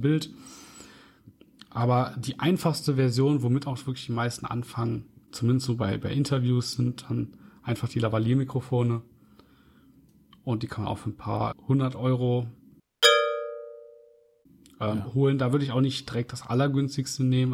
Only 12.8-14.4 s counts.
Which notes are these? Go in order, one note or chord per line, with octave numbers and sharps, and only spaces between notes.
A#4 B4 D5 D#6 G#6 D7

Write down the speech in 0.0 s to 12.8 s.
Bild. Aber die einfachste Version, womit auch wirklich die meisten anfangen, zumindest so bei, bei Interviews, sind dann einfach die Lavalier-Mikrofone. Und die kann man auch für ein paar hundert Euro